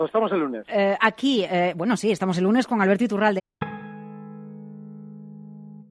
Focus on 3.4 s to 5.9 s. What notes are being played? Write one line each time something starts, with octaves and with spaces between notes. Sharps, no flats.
D#3 G#3 A4 B4 G#5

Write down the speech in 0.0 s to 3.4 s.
Estamos el lunes. Eh, aquí, eh, bueno, sí, estamos el lunes con Alberto Iturralde.